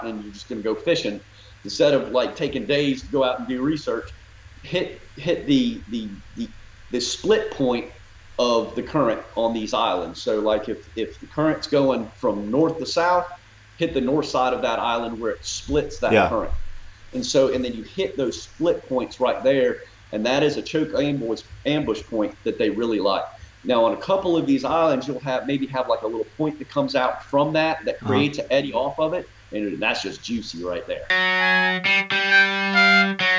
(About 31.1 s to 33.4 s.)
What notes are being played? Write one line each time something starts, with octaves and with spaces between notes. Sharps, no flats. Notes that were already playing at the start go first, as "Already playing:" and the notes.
Already playing: F#3
G#5
G3
G3
G5
F5
F#3